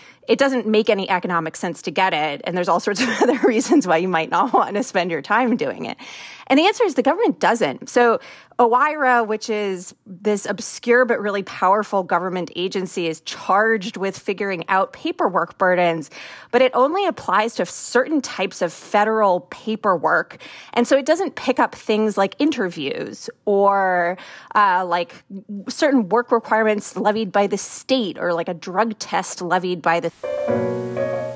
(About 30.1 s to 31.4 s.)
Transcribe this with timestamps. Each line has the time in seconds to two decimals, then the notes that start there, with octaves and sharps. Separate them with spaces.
30.23 C5 D5
30.38 D5
30.48 B2 F#3 A#3 B4 C#5
30.97 C#5 D#5
31.13 C#5 D#5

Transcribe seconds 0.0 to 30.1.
it doesn't make any economic sense to get it. And there's all sorts of other reasons why you might not want to spend your time doing it. And the answer is the government doesn't. So OIRA, which is this obscure but really powerful government agency, is charged with figuring out paperwork burdens, but it only applies to certain types of federal paperwork. And so it doesn't pick up things like interviews or uh, like certain work requirements levied by the state or like a drug test levied by the